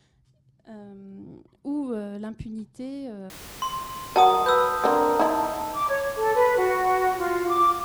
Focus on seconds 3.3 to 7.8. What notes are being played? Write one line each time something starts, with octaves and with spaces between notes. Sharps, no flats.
C6
F#3 A#4 F#5 A5 D#6
B4 E6 G6
D3 C4 A#4
D#4 E4 A5
D6
C#5
A4
B4
F#4
F4
D6